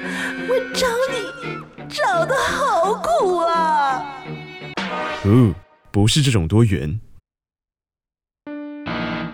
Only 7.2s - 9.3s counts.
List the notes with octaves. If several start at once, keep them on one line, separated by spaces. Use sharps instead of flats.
D4
A#1 E3 D#4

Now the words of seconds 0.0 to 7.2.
我找你找的好苦啊！哦，不是这种多元，